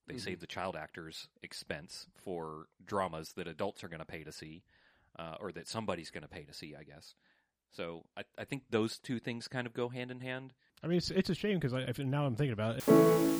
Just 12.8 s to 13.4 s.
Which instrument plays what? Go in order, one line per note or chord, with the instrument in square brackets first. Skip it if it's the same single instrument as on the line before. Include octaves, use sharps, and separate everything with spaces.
[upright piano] E3 A3 C#4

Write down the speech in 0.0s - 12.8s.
They save the child actors expense for dramas that adults are going to pay to see uh, or that somebody's going to pay to see, I guess. So I, I think those two things kind of go hand in hand. I mean, it's it's a shame because now I'm thinking about it.